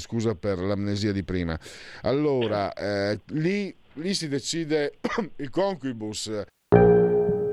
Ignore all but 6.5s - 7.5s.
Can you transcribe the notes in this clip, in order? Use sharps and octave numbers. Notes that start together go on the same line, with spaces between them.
A#1 G#4 G5